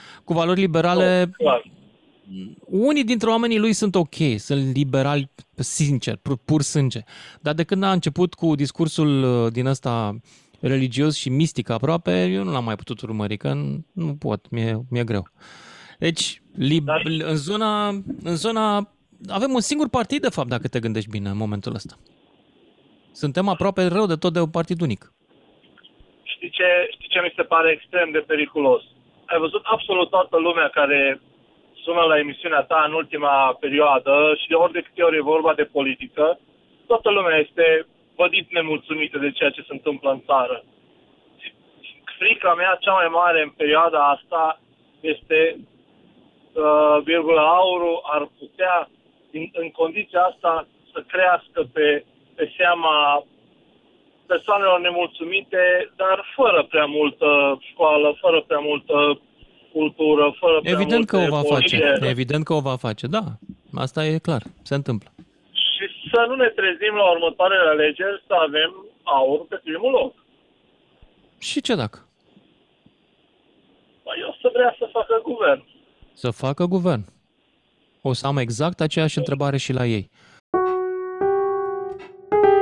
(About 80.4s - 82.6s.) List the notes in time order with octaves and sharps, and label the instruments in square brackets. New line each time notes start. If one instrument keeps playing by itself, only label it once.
[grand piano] F#4
G4
G#4
G4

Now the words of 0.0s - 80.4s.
cu valori liberale, unii dintre oamenii lui sunt ok, sunt liberali sincer, pur, pur sânge. Dar de când a început cu discursul uh, din ăsta religios și mistic aproape, eu nu l-am mai putut urmări, că n- nu pot, mi-e, mi-e greu. Deci, lib- în, zona, în zona... Avem un singur partid, de fapt, dacă te gândești bine în momentul ăsta. Suntem aproape rău de tot de un partid unic. Știi ce, știi ce mi se pare extrem de periculos? Ai văzut absolut toată lumea care sună la emisiunea ta în ultima perioadă și de ori de câte ori e vorba de politică, toată lumea este vădit nemulțumită de ceea ce se întâmplă în țară. Frica mea cea mai mare în perioada asta este uh, virgula aurul ar putea, în, în condiția asta, să crească pe, pe seama persoanelor nemulțumite, dar fără prea multă școală, fără prea multă cultură, fără prea Evident că multe o va face. voie. Evident că o va face, da. Asta e clar. Se întâmplă. Și să nu ne trezim la următoarele alegeri să avem aur pe primul loc. Și ce dacă? Păi eu să vrea să facă guvern. Să facă guvern. O să am exact aceeași întrebare și la ei.